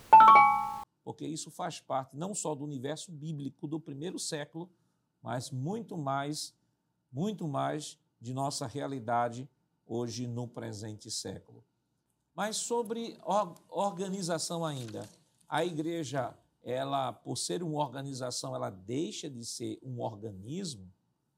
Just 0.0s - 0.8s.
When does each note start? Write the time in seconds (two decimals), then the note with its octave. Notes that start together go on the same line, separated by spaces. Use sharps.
0.13 A5
0.20 E6
0.28 C#6
0.35 G#5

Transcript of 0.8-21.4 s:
porque isso faz parte não só do universo bíblico do primeiro século, mas muito mais, muito mais de nossa realidade hoje no presente século. Mas sobre organização ainda, a igreja, ela, por ser uma organização, ela deixa de ser um organismo.